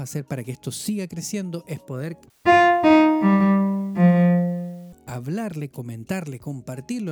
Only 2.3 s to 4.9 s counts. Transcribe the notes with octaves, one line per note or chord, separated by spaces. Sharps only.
F4
D#4
G3
F3